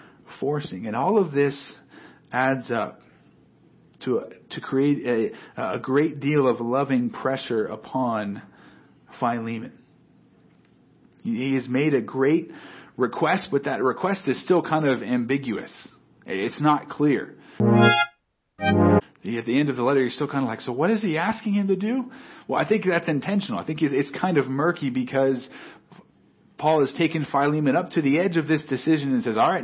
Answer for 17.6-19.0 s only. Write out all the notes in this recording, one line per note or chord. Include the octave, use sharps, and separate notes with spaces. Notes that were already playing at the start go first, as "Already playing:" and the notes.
Already playing: A#2 G#3
F5 G#5
G2 F3 G#3 D#5 G5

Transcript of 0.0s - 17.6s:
forcing. And all of this adds up to, to create a, a great deal of loving pressure upon Philemon. He has made a great request, but that request is still kind of ambiguous. It's not clear.